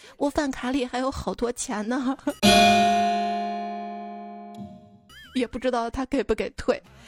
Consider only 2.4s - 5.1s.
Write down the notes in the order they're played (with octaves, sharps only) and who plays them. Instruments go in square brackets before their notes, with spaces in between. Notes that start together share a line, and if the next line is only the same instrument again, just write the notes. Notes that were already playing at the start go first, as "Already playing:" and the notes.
[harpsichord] G#3 F4 F#4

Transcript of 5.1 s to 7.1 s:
也不知道他给不给退，